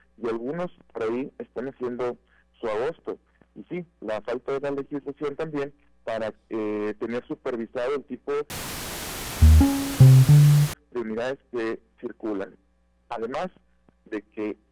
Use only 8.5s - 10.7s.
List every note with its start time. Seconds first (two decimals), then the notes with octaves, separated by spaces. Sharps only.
9.42 D#2
9.61 C#4
10.00 C3
10.29 D3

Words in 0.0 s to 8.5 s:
y algunos por ahí están haciendo su agosto. Y sí la falta de la legislación también para eh, tener supervisado el tipo